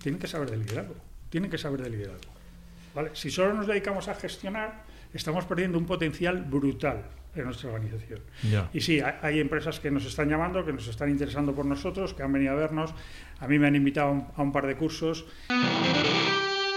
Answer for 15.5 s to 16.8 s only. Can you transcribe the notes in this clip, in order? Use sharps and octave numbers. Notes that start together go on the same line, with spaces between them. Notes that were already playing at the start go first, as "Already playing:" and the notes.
Already playing: B3
C3 E3 G3
E2 C4
D4
C3 E3 G3 A4
G4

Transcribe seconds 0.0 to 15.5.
tienen que saber de liderazgo. Tienen que saber de liderazgo. ¿Vale? Si solo nos dedicamos a gestionar, estamos perdiendo un potencial brutal en nuestra organización. Ya. Y sí, hay, hay empresas que nos están llamando, que nos están interesando por nosotros, que han venido a vernos. A mí me han invitado a un, a un par de cursos,